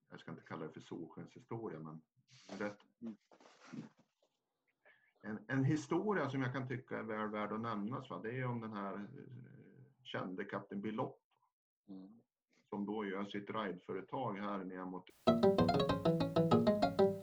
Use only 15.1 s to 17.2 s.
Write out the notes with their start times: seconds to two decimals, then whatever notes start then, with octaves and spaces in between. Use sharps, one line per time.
15.27 A#2 E5
15.43 G3
15.59 E2 C5
15.69 F5
15.74 C#3
15.80 C#5
15.89 C#4 C5
16.06 E3
16.21 C#4
16.36 E3
16.51 A#2 G#4
16.67 G#3
16.83 C#4 F5
16.99 G3